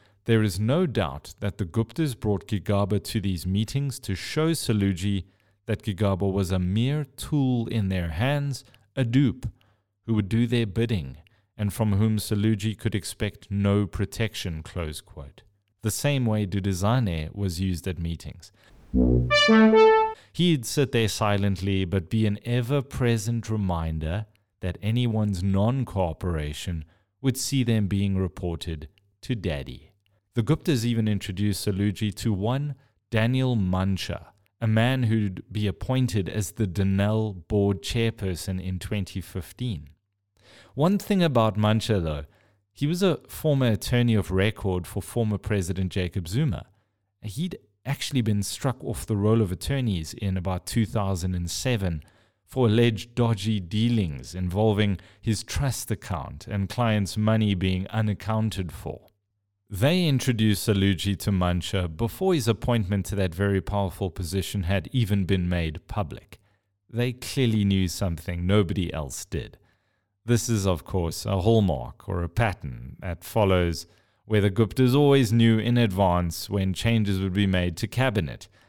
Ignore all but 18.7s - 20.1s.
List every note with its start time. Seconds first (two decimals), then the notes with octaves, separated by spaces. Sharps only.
18.93 B1
19.30 D5
19.48 A3
19.72 A4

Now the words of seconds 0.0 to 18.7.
there is no doubt that the Guptas brought Gigaba to these meetings to show Saloojee that Gigaba was a mere tool in their hands, a dupe, who would do their bidding, and from whom Saloojee could expect no protection. The same way Duduzane was used at meetings.